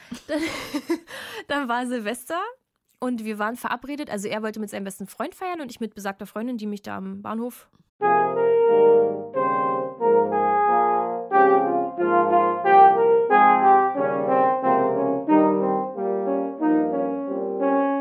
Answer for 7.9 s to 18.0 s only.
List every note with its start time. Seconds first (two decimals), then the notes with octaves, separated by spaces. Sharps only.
8.01 F2 C3 F3 A#3 G#4
8.34 A#4
8.67 G#2 D#3 G3 A#3
9.33 D#2 C#3 G3 C4 C5
9.99 G#2 F3 A#3 A#4
10.32 G#4
10.65 A#2 F3 A#3
11.31 C#2 C#3 F3 C4 G4
11.64 F4
11.97 G#2 F3 A#3 F4
12.30 F4
12.63 C2 A#2 F3 G4
12.96 A#4
13.30 G#2 F3 G#3 C4 G#4
13.62 G4
13.95 D#2 C#3 G3 C#4
14.28 C4
14.61 C#2 C3 F3 A#3 C4
14.94 C#4
15.27 G2 D#3 G3 D#4
15.60 C4
15.93 A#2 G3 A#3
16.26 C#4
16.59 G2 F3 A#3 D#4
16.93 C#4
17.25 A#2 G3 C4
17.59 C#4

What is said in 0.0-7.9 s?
Dann, dann war Silvester und wir waren verabredet. Also er wollte mit seinem besten Freund feiern und ich mit besagter Freundin, die mich da am Bahnhof